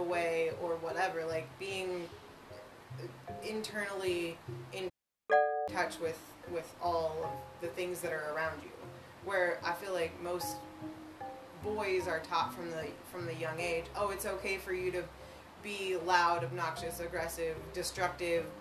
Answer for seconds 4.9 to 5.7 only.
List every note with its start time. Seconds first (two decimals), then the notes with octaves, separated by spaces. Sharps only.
5.30 A4 D5 F#5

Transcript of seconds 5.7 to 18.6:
touch with with all of the things that are around you. Where i feel like most boys are taught from the from the young age oh it's okay for you to be loud obnoxious aggressive destructive